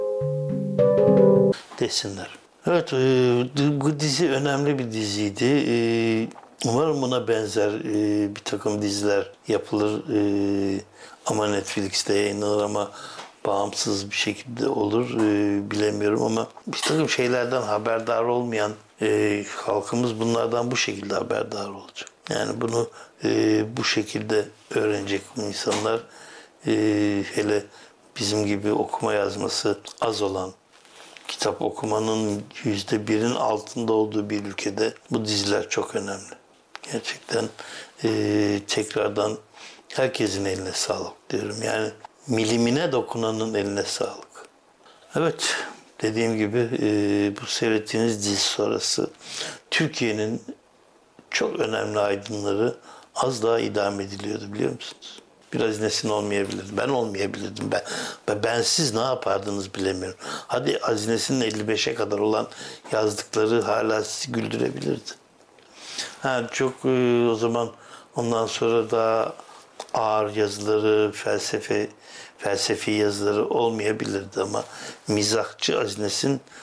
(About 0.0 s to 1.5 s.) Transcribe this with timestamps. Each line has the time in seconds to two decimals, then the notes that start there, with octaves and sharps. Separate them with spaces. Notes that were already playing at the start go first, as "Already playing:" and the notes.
Already playing: G#4 C5
0.21 D3
0.49 G3 C4
0.78 C3 B4 D5
0.98 G#4 C5
1.07 D#3 G3 C4
1.17 G4 B4
1.36 C3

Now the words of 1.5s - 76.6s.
desinler. Evet e, bu dizi önemli bir diziydi. E, Umarım buna benzer bir takım diziler yapılır ama Netflix'te yayınlanır ama bağımsız bir şekilde olur bilemiyorum ama bir takım şeylerden haberdar olmayan halkımız bunlardan bu şekilde haberdar olacak. Yani bunu e, bu şekilde öğrenecek insanlar e, hele bizim gibi okuma yazması az olan kitap okumanın yüzde birin altında olduğu bir ülkede bu diziler çok önemli. Gerçekten e, tekrardan herkesin eline sağlık diyorum. Yani milimine dokunanın eline sağlık. Evet, dediğim gibi e, bu seyrettiğiniz dizi sonrası Türkiye'nin çok önemli aydınları az daha idam ediliyordu biliyor musunuz? Biraz nesin olmayabilirdi. Ben olmayabilirdim. Ben, ben bensiz ne yapardınız bilemiyorum. Hadi Azines'in 55'e kadar olan yazdıkları hala sizi güldürebilirdi. Ha, çok e, o zaman ondan sonra daha ağır yazıları, felsefe felsefi yazıları olmayabilirdi ama mizahçı Azines'in